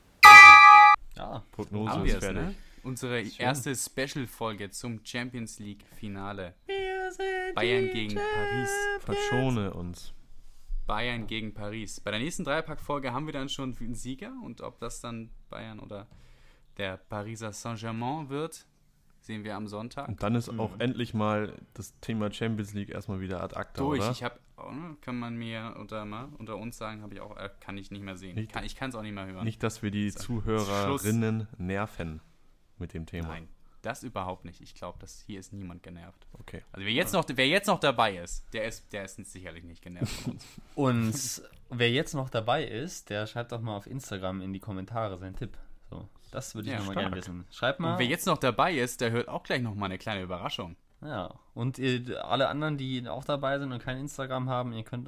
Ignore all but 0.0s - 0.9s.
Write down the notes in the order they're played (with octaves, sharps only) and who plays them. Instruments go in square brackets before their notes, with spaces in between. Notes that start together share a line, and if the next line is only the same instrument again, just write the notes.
[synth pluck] G#5 D6 D#6 B6 D7